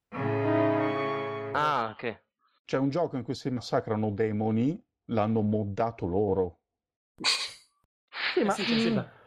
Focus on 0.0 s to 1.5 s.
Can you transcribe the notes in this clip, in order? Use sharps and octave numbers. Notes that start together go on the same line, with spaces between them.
A2 C#3
D#4 E4
C#6